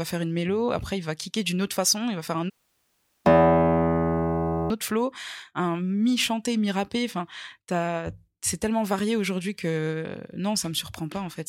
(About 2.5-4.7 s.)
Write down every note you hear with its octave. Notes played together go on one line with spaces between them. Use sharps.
E2